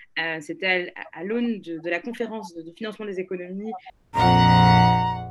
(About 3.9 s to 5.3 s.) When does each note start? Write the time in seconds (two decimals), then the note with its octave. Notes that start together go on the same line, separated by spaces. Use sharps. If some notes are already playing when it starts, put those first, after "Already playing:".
4.14 A#1 F2 F#5 A#5